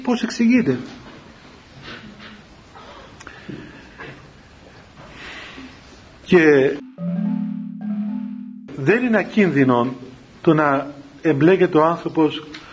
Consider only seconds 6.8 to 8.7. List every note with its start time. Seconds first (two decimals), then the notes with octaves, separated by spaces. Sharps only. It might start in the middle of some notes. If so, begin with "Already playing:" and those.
Already playing: C4
6.98 F3
7.07 G3
7.16 G#3
7.25 B3
7.81 G#3
7.90 G3
7.95 G#3
8.08 B3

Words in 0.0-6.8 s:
πώς εξηγείται. Και